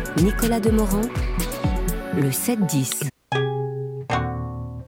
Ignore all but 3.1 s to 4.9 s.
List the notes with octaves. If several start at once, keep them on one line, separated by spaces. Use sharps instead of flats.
C3 G4 G#4 G#5
D#2 A#2 D3 C4 F#4